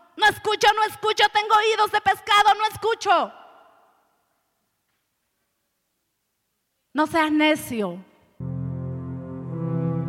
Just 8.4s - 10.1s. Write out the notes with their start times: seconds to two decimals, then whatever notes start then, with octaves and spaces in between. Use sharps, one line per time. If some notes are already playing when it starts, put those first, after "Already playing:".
Already playing: F2 C3
9.49 E3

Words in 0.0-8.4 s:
No escucho, no escucho, tengo oídos de pescado, no escucho. No seas necio,